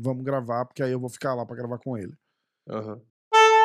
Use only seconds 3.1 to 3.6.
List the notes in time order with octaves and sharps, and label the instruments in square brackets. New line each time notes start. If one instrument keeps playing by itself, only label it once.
[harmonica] A4